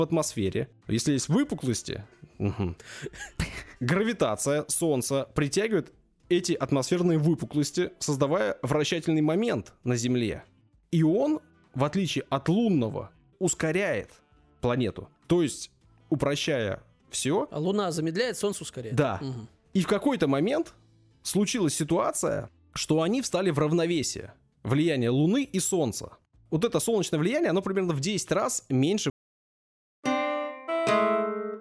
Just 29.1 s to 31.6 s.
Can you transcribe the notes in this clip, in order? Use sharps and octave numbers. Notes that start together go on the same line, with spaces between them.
C4 D4
E4
G#3 A3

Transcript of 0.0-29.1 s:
в атмосфере. Если есть выпуклости, гравитация Солнца притягивает эти атмосферные выпуклости, создавая вращательный момент на Земле. И он, в отличие от лунного, ускоряет планету. То есть, упрощая все, А Луна замедляет, Солнце ускоряет? Да. Мгм. и в какой-то момент случилась ситуация, что они встали в равновесие. Влияние Луны и Солнца. Вот это солнечное влияние, оно примерно в 10 раз меньше